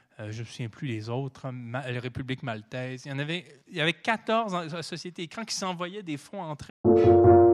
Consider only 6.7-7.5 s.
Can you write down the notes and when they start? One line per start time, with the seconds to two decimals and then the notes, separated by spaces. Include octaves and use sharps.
6.84 A#2 A3
7.04 A#2
7.24 A#2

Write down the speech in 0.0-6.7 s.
euh, je ne me souviens plus les autres, hein, la République maltaise. Il y, en avait, il y avait 14 sociétés écrans qui s'envoyaient des fonds entre